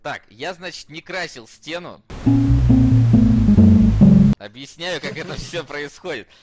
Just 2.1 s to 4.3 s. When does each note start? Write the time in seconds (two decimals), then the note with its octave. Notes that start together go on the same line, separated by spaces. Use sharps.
2.26 A#2 B3 C#4
2.48 B1
2.69 A#2 A#3 C4
2.91 A#2
3.13 G#1 A3 B3
3.36 G#1
3.48 G#3
3.57 F#2 G3 A3
3.80 G#1
4.01 C#3 F#3 G#3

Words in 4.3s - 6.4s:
Объясняю, как это все происходит.